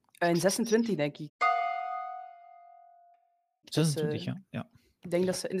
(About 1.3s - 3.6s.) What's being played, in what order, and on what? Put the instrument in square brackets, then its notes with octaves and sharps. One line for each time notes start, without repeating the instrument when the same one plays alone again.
[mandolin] F5 F#5 D#6